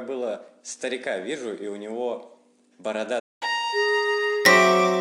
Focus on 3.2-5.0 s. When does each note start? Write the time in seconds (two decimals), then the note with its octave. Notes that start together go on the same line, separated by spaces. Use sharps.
3.42 A#5
3.74 G#4
4.45 F#3 C4 F#4 E5 D6 A#6 B6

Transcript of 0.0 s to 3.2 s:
было, старика вижу, и у него борода